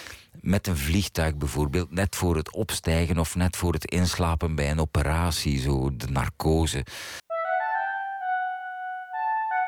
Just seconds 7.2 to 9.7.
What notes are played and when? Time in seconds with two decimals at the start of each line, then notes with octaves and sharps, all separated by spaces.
7.30 E5
7.45 F#5
7.60 A5
7.75 G5
8.21 F#5
9.13 A5
9.51 F#5